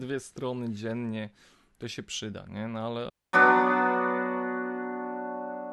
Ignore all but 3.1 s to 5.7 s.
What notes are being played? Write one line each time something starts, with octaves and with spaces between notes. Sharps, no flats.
F#3 B3 D4 F#4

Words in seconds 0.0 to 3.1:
dwie strony dziennie, to się przyda, nie? No ale,